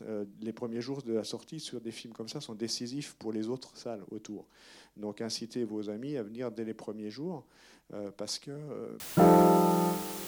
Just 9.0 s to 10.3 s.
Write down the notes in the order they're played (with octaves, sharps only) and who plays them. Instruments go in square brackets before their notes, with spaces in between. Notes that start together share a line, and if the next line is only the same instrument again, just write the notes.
[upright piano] F3 G3 D#4 A4 F5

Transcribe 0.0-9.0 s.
euh, les premiers jours de la sortie sur des films comme ça sont décisifs pour les autres salles autour. Donc incitez vos amis à venir dès les premiers jours, euh, parce que